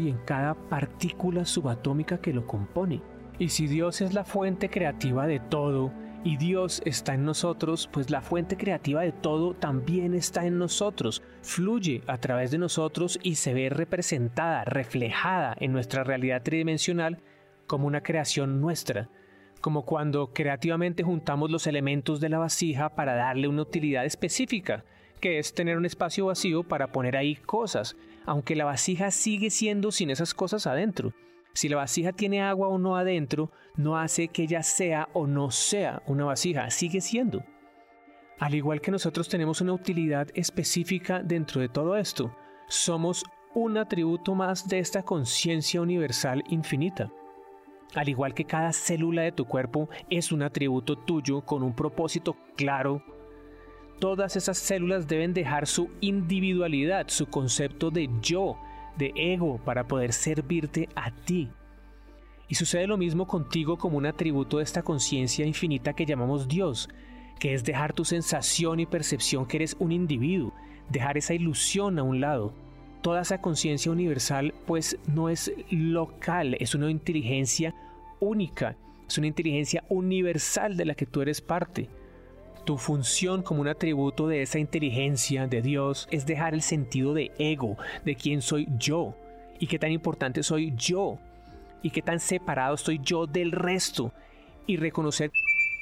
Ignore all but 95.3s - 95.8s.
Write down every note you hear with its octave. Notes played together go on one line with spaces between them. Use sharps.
E7
D7
D7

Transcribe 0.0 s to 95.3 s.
y en cada partícula subatómica que lo compone. Y si Dios es la fuente creativa de todo, y Dios está en nosotros, pues la fuente creativa de todo también está en nosotros, fluye a través de nosotros y se ve representada, reflejada en nuestra realidad tridimensional como una creación nuestra, como cuando creativamente juntamos los elementos de la vasija para darle una utilidad específica, que es tener un espacio vacío para poner ahí cosas, aunque la vasija sigue siendo sin esas cosas adentro. Si la vasija tiene agua o no adentro, no hace que ella sea o no sea una vasija, sigue siendo. Al igual que nosotros tenemos una utilidad específica dentro de todo esto, somos un atributo más de esta conciencia universal infinita. Al igual que cada célula de tu cuerpo es un atributo tuyo con un propósito claro, todas esas células deben dejar su individualidad, su concepto de yo, de ego para poder servirte a ti. Y sucede lo mismo contigo como un atributo de esta conciencia infinita que llamamos Dios, que es dejar tu sensación y percepción que eres un individuo, dejar esa ilusión a un lado. Toda esa conciencia universal pues no es local, es una inteligencia única, es una inteligencia universal de la que tú eres parte. Tu función como un atributo de esa inteligencia de Dios es dejar el sentido de ego, de quién soy yo y qué tan importante soy yo y qué tan separado estoy yo del resto y reconocer